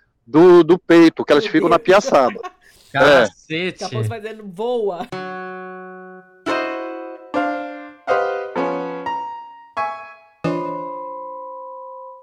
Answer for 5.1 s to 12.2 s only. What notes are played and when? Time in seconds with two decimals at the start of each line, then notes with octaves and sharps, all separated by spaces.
5.12 F#3
6.46 E4 F#4 A4 C5 D#5
7.34 D4 C5 F5
8.07 G4 B4 C5 D#5 F5 F#5
8.56 F3 B3 C#4
9.06 A#5
9.77 E5 G#5 C#6
10.44 E3 D4 F4 C5 C#5 D#5 B5 C6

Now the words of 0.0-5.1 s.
do, do peito, que elas ficam na piaçada. Cacete. É. fazendo voa.